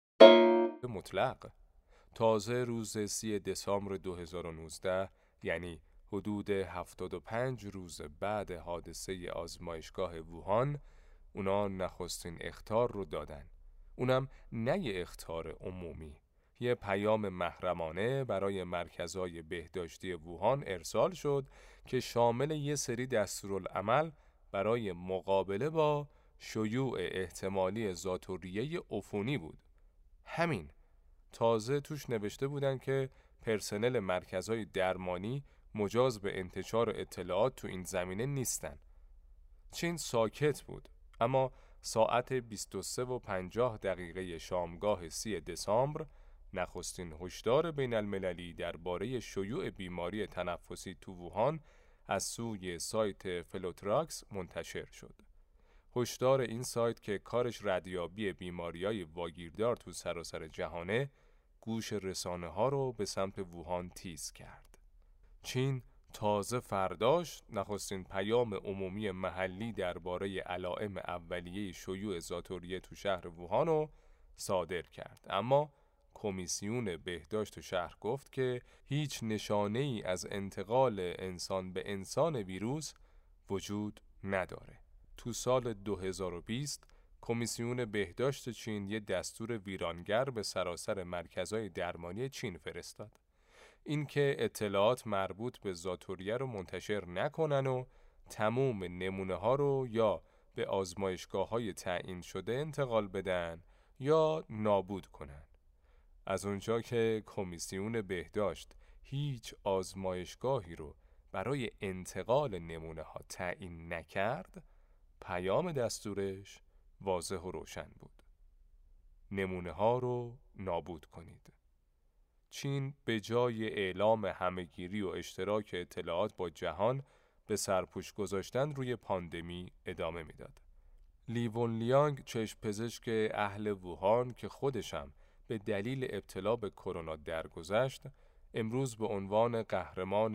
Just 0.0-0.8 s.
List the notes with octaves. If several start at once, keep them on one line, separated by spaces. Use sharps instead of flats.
A#3 D#4 F4 C#5 E5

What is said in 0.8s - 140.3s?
مطلق. تازه روز سی دسامبر 2019 یعنی حدود 75 روز بعد حادثه آزمایشگاه ووهان اونا نخستین اختار رو دادن. اونم نه یه اختار عمومی. یه پیام محرمانه برای مرکزهای بهداشتی ووهان ارسال شد که شامل یه سری دستورالعمل برای مقابله با شیوع احتمالی زاتوریه عفونی بود. همین تازه توش نوشته بودن که پرسنل مرکزهای درمانی مجاز به انتشار اطلاعات تو این زمینه نیستن. چین ساکت بود اما ساعت 23 و 50 دقیقه شامگاه 30 دسامبر نخستین هشدار بین المللی درباره شیوع بیماری تنفسی تو ووهان از سوی سایت FluTrackers منتشر شد. هشدار این سایت که کارش ردیابی بیماریای واگیردار تو سراسر جهانه گوش رسانه ها رو به سمت ووهان تیز کرد. چین تازه فرداش نخستین پیام عمومی محلی درباره علائم اولیه شیوع ذات‌الریه تو شهر ووهان رو صادر کرد اما کمیسیون بهداشت شهر گفت که هیچ نشانه ای از انتقال انسان به انسان ویروس وجود نداره. تو سال 2020 کمیسیون بهداشت چین یه دستور ویرانگر به سراسر مرکزهای درمانی چین فرستاد. اینکه اطلاعات مربوط به زاتوریه رو منتشر نکنن و تموم نمونه ها رو یا به آزمایشگاه های تعیین شده انتقال بدن یا نابود کنن. از اونجا که کمیسیون بهداشت هیچ آزمایشگاهی رو برای انتقال نمونه ها تعیین نکرد پیام دستورش واضح و روشن بود نمونه ها رو نابود کنید چین به جای اعلام همهگیری و اشتراک اطلاعات با جهان به سرپوش گذاشتن روی پاندمی ادامه می‌داد. لیون لیانگ چشم پزشک اهل ووهان که خودشم به دلیل ابتلا به کرونا درگذشت امروز به عنوان قهرمان